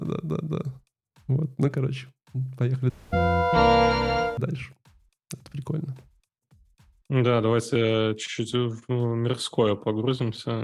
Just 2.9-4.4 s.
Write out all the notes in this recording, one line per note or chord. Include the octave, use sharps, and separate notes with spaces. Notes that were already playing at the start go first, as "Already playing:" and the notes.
F2 F3 B4 F5
C2 E3 A#3 D4 F6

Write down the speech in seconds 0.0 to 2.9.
да, да, да. Вот, ну, короче, поехали